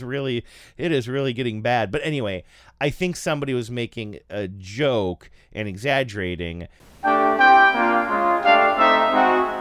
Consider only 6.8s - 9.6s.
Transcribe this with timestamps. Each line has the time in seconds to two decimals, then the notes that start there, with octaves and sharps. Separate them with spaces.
7.04 A3 D4 G4 G5
7.39 C4 E4 G4 G5
7.73 A#3 D4 F4
8.08 G#3 C#4 F4
8.43 A3 D4 G4 F5
8.77 A3 C4 D#4 E5
9.12 G#3 C4 D#4 F#4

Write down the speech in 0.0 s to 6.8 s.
really it is really getting bad but anyway i think somebody was making a joke and exaggerating